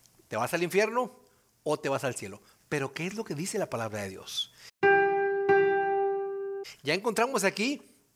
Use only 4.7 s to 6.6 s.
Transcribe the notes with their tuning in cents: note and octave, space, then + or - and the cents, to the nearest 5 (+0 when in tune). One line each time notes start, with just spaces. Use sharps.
G4 +20
G4 +10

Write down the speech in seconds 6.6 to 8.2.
Ya encontramos aquí